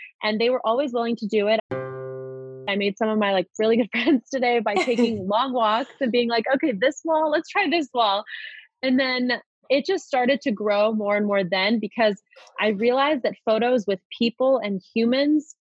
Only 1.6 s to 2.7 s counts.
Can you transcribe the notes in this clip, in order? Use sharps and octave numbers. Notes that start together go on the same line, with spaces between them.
C3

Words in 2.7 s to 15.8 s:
I made some of my like really good friends today by taking long walks and being like, okay, this wall, let's try this wall. And then it just started to grow more and more then because I realized that photos with people and humans